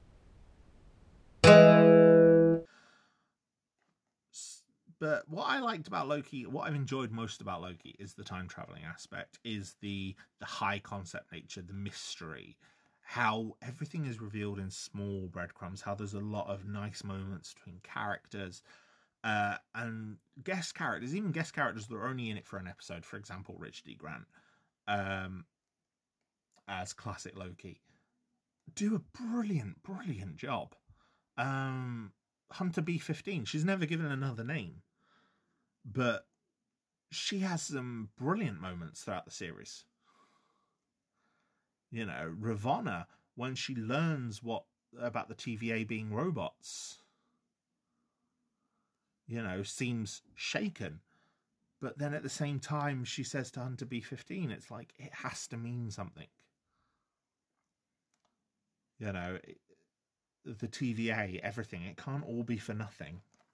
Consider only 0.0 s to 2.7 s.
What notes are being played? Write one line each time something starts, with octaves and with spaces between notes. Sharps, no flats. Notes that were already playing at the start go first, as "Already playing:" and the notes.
E3 G#3